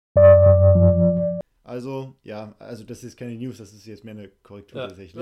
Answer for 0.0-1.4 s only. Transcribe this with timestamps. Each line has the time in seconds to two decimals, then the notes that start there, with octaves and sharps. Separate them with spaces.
0.16 F#2 D5
0.46 F#2
0.75 F3